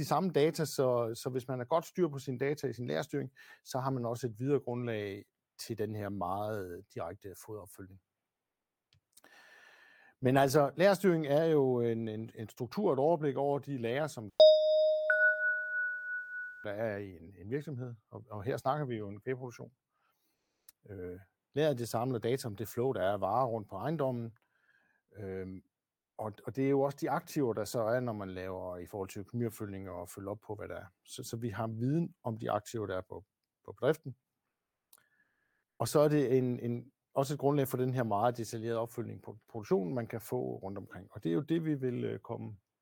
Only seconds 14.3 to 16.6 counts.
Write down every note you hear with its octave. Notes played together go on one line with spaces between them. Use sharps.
D#5
F#6